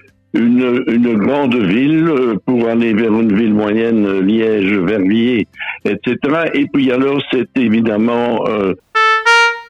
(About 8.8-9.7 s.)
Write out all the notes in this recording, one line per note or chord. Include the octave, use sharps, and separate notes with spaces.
A4
A#4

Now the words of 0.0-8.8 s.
une, une, grande ville pour aller vers une ville moyenne, Liège, Verviers, etc. Et puis alors, c'est évidemment